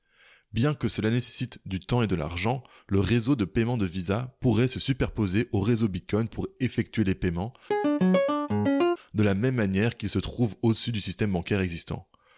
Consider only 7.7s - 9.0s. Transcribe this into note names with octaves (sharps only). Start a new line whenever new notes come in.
G#4
D4
F#3
C#5
D4
G#2
C#4
F4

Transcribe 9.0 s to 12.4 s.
de la même manière qu'il se trouve au-dessus du système bancaire existant.